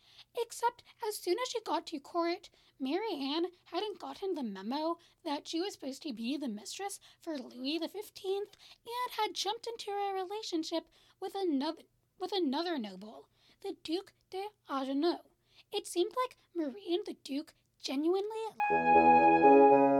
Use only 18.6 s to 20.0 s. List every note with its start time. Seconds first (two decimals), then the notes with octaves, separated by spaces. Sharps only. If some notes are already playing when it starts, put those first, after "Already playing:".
Already playing: G#5
18.70 E2
18.94 E2
19.19 E2
19.44 C#3
19.68 C#3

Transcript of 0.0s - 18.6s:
Except as soon as she got to court, Mary Anne hadn't gotten the memo that she was supposed to be the mistress for Louis XV and had jumped into a relationship with another, with another noble, the Duc de Agenois. It seemed like Marie and the Duke genuinely